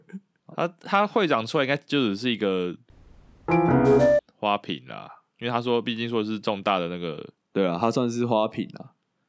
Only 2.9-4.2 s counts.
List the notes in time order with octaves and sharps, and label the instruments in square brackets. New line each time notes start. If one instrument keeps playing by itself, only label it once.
[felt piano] E3 F3 D7
C2 C#3 B3
[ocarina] G#4
D5